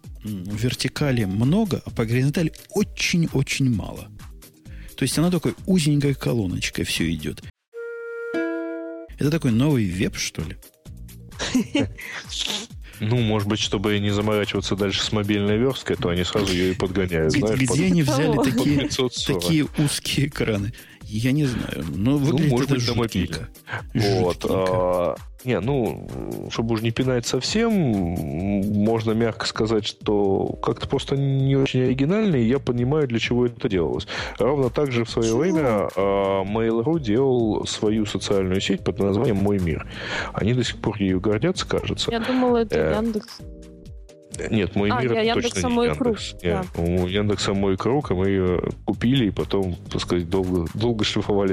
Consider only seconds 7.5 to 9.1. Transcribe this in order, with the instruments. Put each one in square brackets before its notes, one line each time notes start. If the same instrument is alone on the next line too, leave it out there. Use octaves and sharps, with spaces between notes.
[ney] A#4
[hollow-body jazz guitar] E4